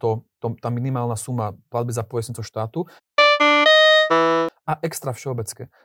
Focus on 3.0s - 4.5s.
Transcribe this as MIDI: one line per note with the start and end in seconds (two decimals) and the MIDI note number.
3.18 3.34 74
3.40 3.61 62
3.66 4.03 75
4.10 4.46 52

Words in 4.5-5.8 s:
a extra všeobecké.